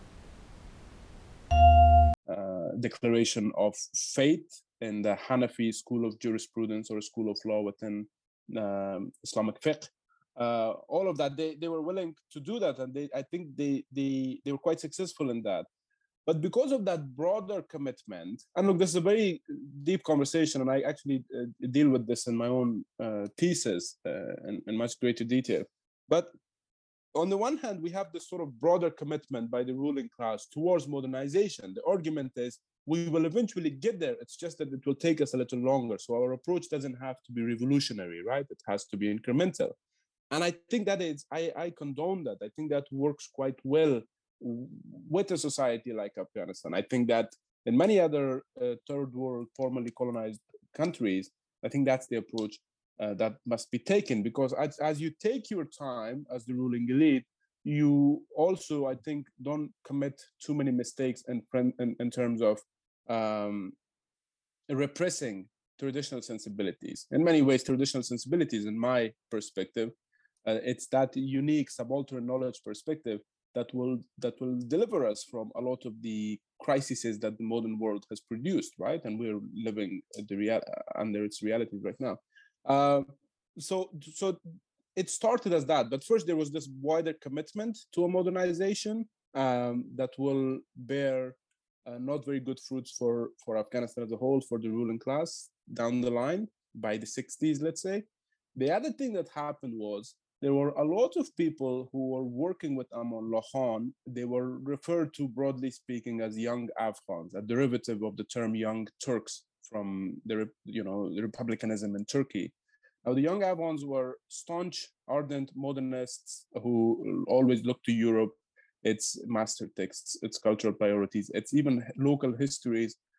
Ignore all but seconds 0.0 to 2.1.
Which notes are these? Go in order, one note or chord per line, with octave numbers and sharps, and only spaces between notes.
D#2 F5